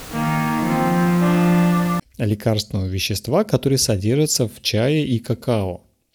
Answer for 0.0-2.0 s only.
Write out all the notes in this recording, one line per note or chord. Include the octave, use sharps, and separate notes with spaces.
D#3 A#3
F3 C4
D4